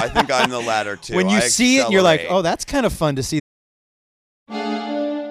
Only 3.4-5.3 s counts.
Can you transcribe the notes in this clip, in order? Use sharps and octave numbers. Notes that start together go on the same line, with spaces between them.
A3 D4 G#4 F5 F#5
D4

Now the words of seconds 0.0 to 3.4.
I think i'm the latter too. When you I see it and you're like oh that's kind of fun to see